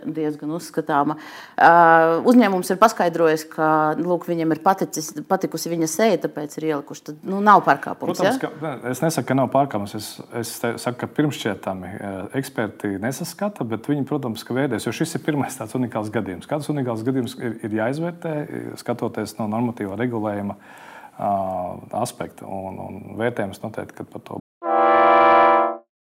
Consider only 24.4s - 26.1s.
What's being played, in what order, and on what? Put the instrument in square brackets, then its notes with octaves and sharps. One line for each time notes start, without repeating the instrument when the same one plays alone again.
[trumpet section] A#3 E4 F4 B4 D5 G5